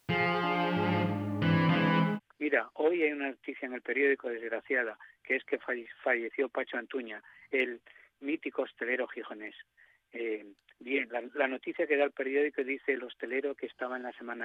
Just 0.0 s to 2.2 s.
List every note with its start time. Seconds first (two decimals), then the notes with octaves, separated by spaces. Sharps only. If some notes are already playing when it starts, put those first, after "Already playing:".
0.09 F3 G#4
0.43 D4
0.76 G#2
1.09 D4
1.41 E3 C4
1.69 F3
1.75 E3 G#3